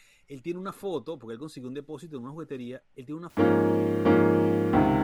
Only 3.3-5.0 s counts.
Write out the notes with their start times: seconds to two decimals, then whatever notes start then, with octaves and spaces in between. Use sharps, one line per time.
3.37 G#2 F3 A#3 C#4
4.05 G#2 F3 A#3 C#4
4.73 C#2 C3 D#3